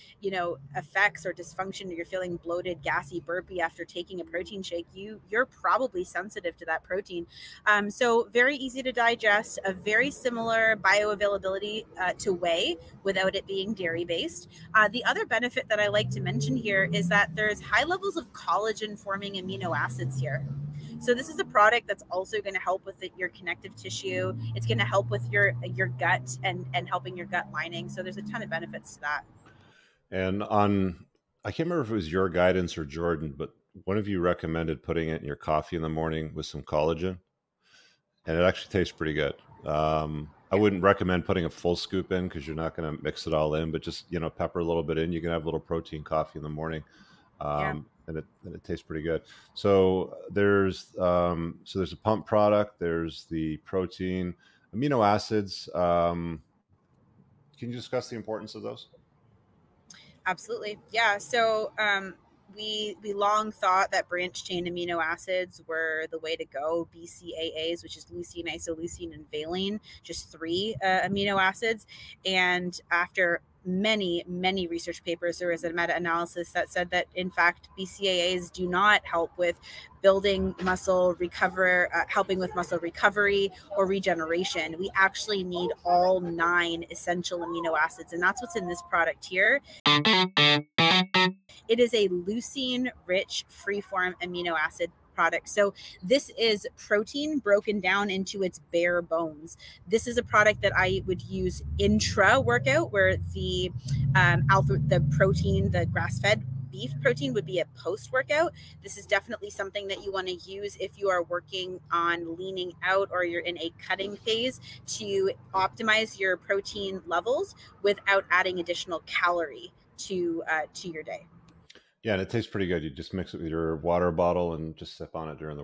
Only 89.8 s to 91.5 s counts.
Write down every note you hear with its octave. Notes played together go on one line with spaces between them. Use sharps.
D3
A3
F#3
D3
E3
F#3
F#3